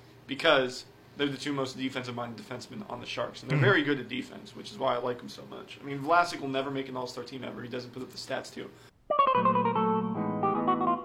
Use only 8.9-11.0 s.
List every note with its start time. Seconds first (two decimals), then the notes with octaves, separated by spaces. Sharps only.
9.10 D5
9.19 C#5
9.27 C5
9.35 A#2 F#3 A3 B4
9.45 C5
9.55 B4
9.65 A#4
9.75 A#2 F#3 A3 A4
10.14 A2 E3 G#3 B3 D#4
10.43 G4
10.54 A2 E3 G#3 B3 D#4 G#4
10.68 F#4
10.81 F#4
10.87 F4